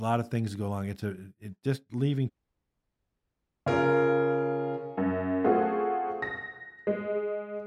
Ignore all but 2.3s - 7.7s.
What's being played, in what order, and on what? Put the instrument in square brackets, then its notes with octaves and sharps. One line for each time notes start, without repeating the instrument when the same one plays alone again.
[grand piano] C#3 F4 A#4
[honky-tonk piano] F#2
A3 C4 F4 F#4 G#4
A#6
G#3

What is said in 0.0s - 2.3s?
lot of things to go along. It's a it, just leaving